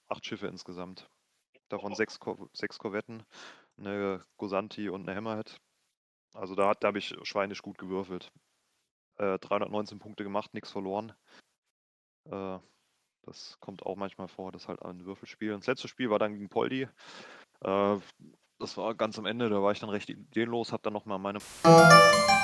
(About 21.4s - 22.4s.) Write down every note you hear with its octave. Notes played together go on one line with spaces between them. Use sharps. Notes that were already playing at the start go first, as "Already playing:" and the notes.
E3
F5
D5
C6
G5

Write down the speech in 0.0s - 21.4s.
8 Schiffe insgesamt. Davon 6 Kor sechs Korvetten, eine Gosanti und eine Hammerhead. Also da, da habe ich schweinisch gut gewürfelt. Äh, 319 Punkte gemacht, nichts verloren. Äh, das kommt auch manchmal vor, das ist halt ein Würfelspiel. Und das letzte Spiel war dann gegen Poldi. Äh, das war ganz am Ende, da war ich dann recht ideenlos, habe dann nochmal meine